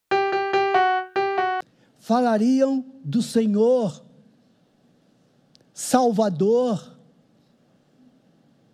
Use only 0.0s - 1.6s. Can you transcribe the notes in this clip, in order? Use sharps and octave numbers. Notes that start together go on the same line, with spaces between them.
G4
G4
G4
F#4
G4
F#4